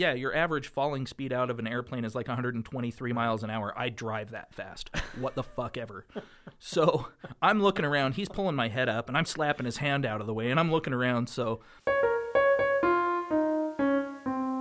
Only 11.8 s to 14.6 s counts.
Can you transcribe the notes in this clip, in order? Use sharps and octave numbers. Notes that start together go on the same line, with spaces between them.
C#5
A#4
C#5
C#5
F4
D#4
C#4
C4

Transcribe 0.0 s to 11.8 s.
Yeah, your average falling speed out of an airplane is like 123 miles an hour. I drive that fast. What the fuck ever. So I'm looking around. He's pulling my head up, and I'm slapping his hand out of the way, and I'm looking around. So